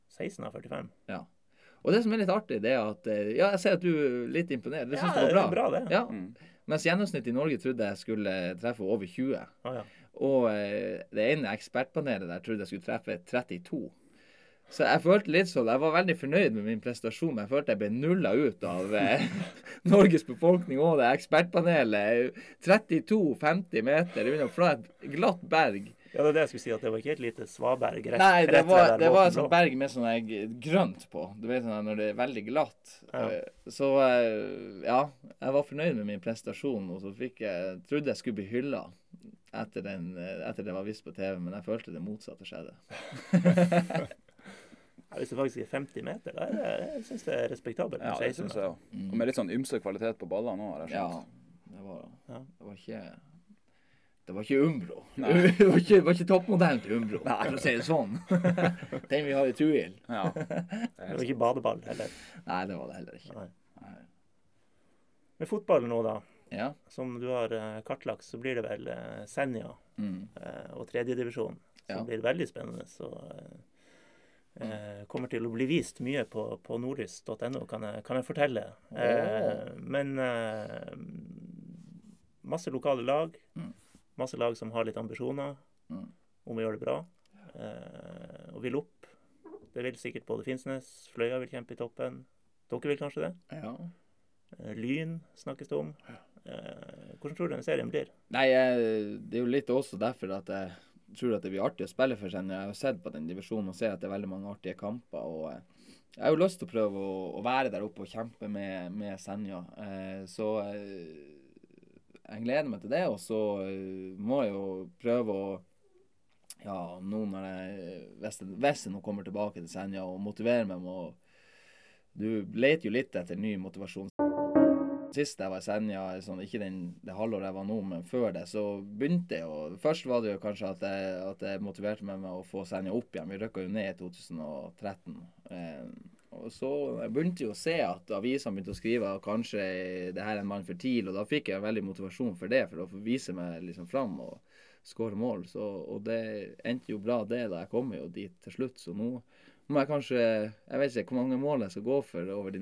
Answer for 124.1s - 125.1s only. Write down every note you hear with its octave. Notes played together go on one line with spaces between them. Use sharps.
D4
D4
C#4 D#4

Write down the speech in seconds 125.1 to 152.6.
Sist jeg var i Senja, sånn, ikke den, det halvåret jeg var nå, men før det, så begynte jeg jo Først var det jo kanskje at jeg, at jeg motiverte meg med å få Senja opp igjen. Vi rykka jo ned i 2013. Eh, og så jeg begynte jo å se at avisene begynte å skrive at kanskje det her er en mann for TIL, og da fikk jeg veldig motivasjon for det, for å få vise meg liksom fram og skåre mål. Så, og det endte jo bra, det, da. Jeg kom jo dit til slutt, så nå må jeg kanskje Jeg vet ikke hvor mange mål jeg skal gå for over de